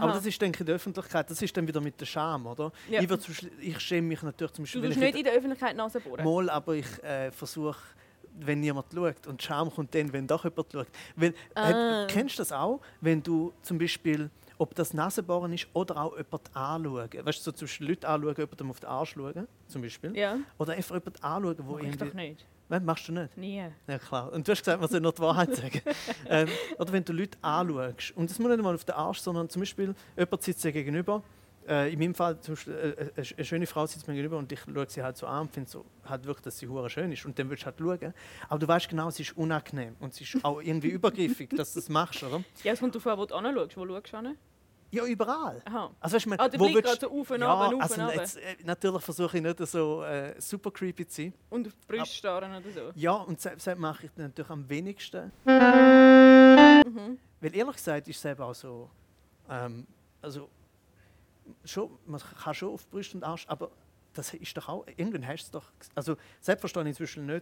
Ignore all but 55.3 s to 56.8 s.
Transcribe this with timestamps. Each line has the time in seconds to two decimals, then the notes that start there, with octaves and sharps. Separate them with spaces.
55.47 C4
55.59 B3
55.72 C4
56.57 D4